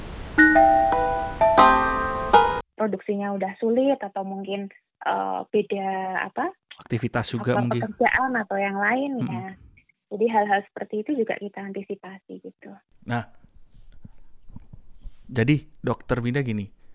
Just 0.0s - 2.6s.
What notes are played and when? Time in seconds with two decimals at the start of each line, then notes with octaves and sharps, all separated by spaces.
0.38 D#4 F#6 A#6
0.55 E5 G5
0.92 B4
1.41 E5 A5
1.58 A3 C4 G4 C6 D#6
2.33 G#4 A#4 B4